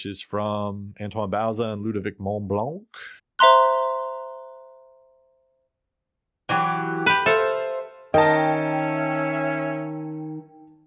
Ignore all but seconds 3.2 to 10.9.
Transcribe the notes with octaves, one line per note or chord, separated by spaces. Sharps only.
C5 E5 A#5 C6 F#6
E3 F#3 G4
G4 B4
A4 C5 E5 F5
D#3 C#4 A#4 D#5 E5 G5 A5